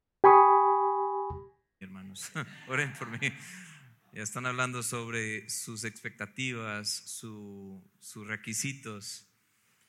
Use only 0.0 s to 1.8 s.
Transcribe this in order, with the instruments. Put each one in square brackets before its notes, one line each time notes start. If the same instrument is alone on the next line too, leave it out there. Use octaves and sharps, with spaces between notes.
[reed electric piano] G4 G#5 B5 C#6 D#6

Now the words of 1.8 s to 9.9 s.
hermanos. Oren por mí. Ya están hablando sobre sus expectativas, sus requisitos.